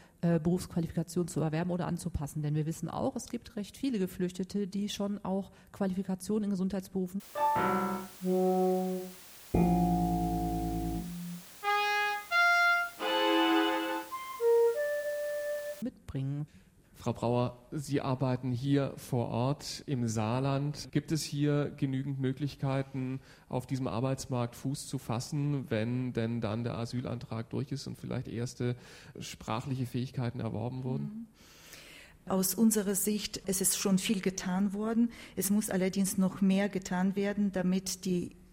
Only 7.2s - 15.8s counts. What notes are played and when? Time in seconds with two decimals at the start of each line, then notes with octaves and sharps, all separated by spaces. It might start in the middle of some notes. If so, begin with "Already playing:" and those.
7.35 D5 A5
7.56 C2 F#3
8.21 F#3
9.54 A1 F3
11.64 G#4
12.32 F5
12.99 E4 G#4 C5 F#5 A5
14.11 C6
14.40 A#4
14.74 D5
15.02 D5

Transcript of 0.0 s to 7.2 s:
äh, Berufsqualifikationen zu erwerben oder anzupassen. Denn wir wissen auch, es gibt recht viele Geflüchtete, die schon auch Qualifikationen in Gesundheitsberufen